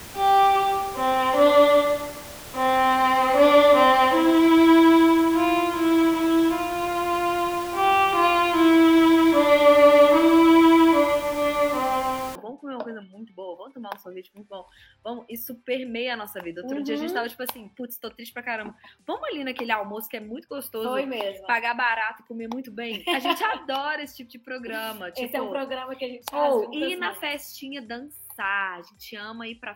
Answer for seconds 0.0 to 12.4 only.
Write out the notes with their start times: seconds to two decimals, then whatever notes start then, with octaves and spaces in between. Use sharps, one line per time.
0.16 G4
0.96 C4
1.36 D4
2.56 C4
3.36 D4
3.75 C4
4.16 E4
5.35 F4
5.76 E4
6.16 E4
6.55 F4
7.75 G4
8.15 F4
8.56 E4
9.35 D4
10.15 E4
10.95 D4
11.35 D4
11.75 C4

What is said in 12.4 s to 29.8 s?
vamos comer uma coisa muito boa, vamos tomar um sorvete muito bom, vamos, isso permeia a nossa vida. Outro dia a gente Uhum. tava tipo assim, putz, tô triste pra caramba, vamos ali naquele almoço que é muito gostoso, Foi mesmo. pagar barato e comer muito bem. A gente adora esse tipo de programa, tipo, Esse é um programa que a gente faz. ou ir na festinha dançar. A gente ama ir pra